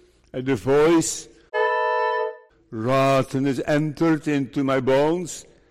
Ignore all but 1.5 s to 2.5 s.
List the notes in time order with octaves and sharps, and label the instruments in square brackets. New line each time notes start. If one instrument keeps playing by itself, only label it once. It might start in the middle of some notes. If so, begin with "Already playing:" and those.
[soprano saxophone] A4 [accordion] B4 D#5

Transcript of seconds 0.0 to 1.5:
and the voice